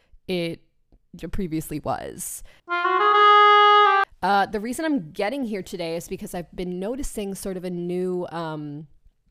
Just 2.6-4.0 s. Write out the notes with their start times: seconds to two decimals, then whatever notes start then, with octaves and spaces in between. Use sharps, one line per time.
2.70 F4
2.85 F#4
2.99 G#4
3.14 G#4
3.86 G4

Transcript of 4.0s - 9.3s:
Uh, the reason I'm getting here today is because I've been noticing sort of a new um,